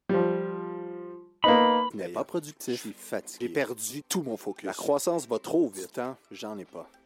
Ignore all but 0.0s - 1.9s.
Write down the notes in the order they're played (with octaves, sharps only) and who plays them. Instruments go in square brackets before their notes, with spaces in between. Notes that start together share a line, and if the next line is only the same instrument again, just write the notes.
[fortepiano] F3 G3
[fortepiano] A#3 B3 D#4 [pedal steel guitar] B5